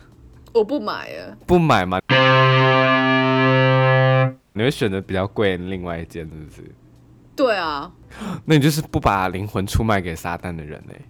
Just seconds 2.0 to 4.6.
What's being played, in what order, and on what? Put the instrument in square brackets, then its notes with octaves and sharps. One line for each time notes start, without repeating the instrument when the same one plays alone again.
[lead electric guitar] C3 C4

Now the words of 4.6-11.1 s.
你会选择比较贵的另外一间，是不是？对啊，那你就是不把灵魂出卖给撒旦的人呢？